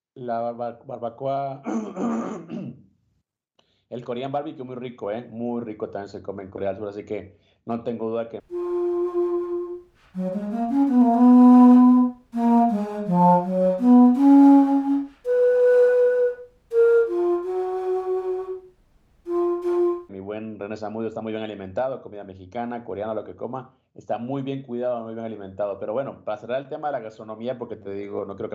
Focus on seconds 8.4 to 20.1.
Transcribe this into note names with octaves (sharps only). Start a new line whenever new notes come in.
F4
F#3
G#3
A#3
C#4
B3
A#3
B3
A#3
G#3
F3
F#3
B3
C#4
B4
A#4
F4
F#4
F4
F4